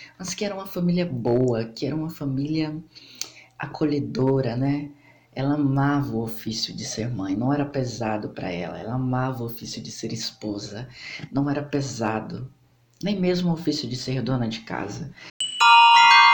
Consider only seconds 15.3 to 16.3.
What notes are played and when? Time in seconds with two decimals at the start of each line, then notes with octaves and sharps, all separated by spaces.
15.40 F#7
15.60 A#5 B5 D6 F6 D#7 F7
15.94 C#6 D6 F6 B6 C7 D#7
16.10 D6 G6 C7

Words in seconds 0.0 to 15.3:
mas que era uma família boa, que era uma família acolhedora, né? Ela amava o ofício de ser mãe, não era pesado para ela. Ela amava o ofício de ser esposa, não era pesado. Nem mesmo o ofício de ser dona de casa.